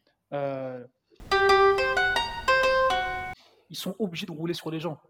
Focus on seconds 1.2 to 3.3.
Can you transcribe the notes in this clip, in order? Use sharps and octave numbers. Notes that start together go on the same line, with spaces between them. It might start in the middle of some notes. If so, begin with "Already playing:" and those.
G4
G4
C5
F#5
A#5
C5
C5
F#4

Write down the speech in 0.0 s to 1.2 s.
euh,